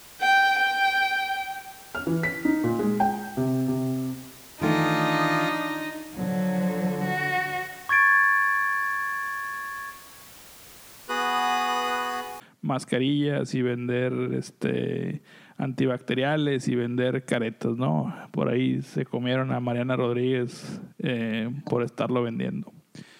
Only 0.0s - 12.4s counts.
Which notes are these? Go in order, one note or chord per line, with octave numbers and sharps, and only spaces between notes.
G5
G5
F6
E3
B6
D#4
A#2
G#3
G5
C3
C3
D#3 E3 A3 D4 D#4 F4 D#6
D3 F3 F#3
F#4
C#6 G#6 A6 D7
B3 F#4 G#4 B4 D#6 F#6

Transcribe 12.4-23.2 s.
mascarillas y vender este antibacteriales y vender caretas, ¿no? Por ahí se comieron a Mariana Rodríguez eh, por estarlo vendiendo.